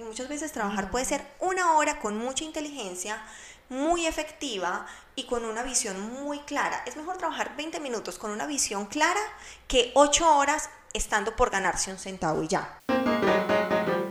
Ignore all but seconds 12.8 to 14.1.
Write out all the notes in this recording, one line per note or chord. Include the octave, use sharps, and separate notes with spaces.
A#3 C4
G#3 A#3
G3
F#3 G#3
F#3 G#3
F#3 G#3
F3 G3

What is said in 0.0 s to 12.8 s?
Y muchas veces trabajar puede ser una hora con mucha inteligencia, muy efectiva y con una visión muy clara. Es mejor trabajar 20 minutos con una visión clara que 8 horas estando por ganarse un centavo y ya.